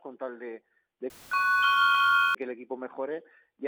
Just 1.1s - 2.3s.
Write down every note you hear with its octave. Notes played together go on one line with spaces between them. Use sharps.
C#6 F#6
C#6 F6 G7
C#6 F6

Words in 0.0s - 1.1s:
con tal de, de